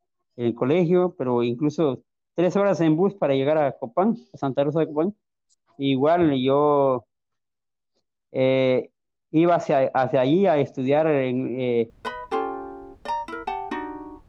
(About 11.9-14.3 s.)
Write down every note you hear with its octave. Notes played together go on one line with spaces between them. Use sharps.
B4 D#5 B5
C#4 F4 G4 A4
D5 A#5
E4 A#4
G4 F#5 A5
D4 D#4 F#4 G4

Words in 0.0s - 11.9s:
en el colegio, pero incluso tres horas en bus para llegar a Copán, a Santa Rosa de Copán. Igual yo eh, iba hacia, hacia allí a estudiar en,